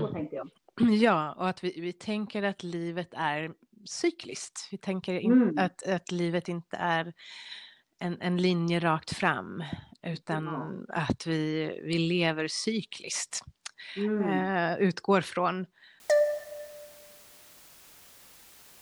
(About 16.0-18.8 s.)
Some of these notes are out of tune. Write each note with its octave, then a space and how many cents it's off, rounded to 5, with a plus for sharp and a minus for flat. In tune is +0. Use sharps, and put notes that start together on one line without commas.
D5 +15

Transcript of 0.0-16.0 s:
Så tänkte jag. Ja, och att vi, vi tänker att livet är cykliskt. Vi tänker in, mm. att, att livet inte är en, en linje rakt fram, utan mm. att vi, vi lever cykliskt. Mm. Uh, utgår från